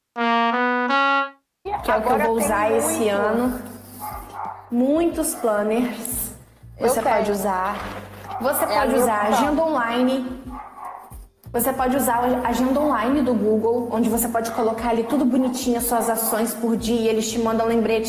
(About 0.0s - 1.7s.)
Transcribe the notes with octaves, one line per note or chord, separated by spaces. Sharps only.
A#3
B3
C#4